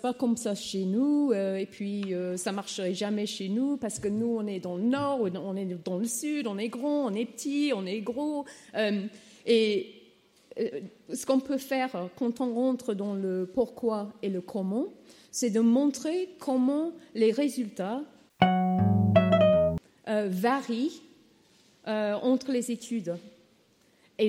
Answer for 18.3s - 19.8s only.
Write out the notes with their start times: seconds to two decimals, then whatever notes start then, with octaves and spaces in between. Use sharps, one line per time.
18.42 F#3 F#5
18.78 G#2
19.15 F#3 E5
19.32 E5
19.41 D#5
19.53 E2